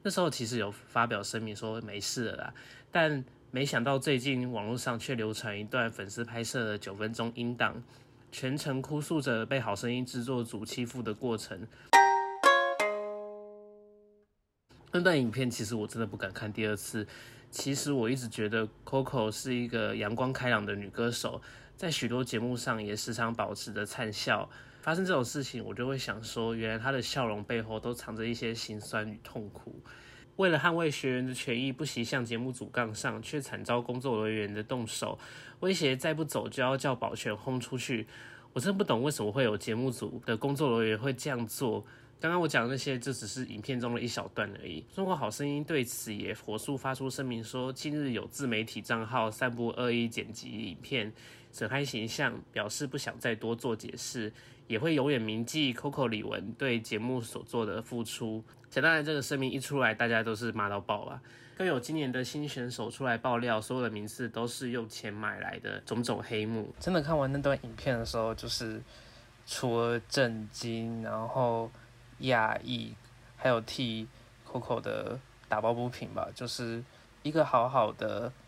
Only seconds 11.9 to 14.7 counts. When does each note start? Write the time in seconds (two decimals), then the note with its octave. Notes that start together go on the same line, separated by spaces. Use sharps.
11.93 G4 A#5
12.43 F4 C#5
12.80 G#3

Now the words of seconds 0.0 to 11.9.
那时候其实有发表声明说没事了啦，但没想到最近网络上却流传一段粉丝拍摄的九分钟音档。全程哭诉着被好声音制作组欺负的过程，